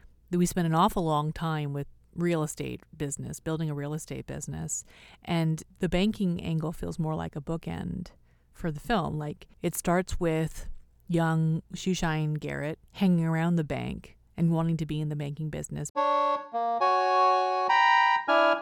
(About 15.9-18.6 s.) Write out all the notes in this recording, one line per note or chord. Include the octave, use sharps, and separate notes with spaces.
D4 C#5
A#3
F#4 C#5 G#5
G5 A#5 B5
D4 E4 G#5 F6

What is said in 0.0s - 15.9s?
we spent an awful long time with real estate business, building a real estate business, and the banking angle feels more like a bookend for the film. Like it starts with young Shoeshine Garrett hanging around the bank and wanting to be in the banking business,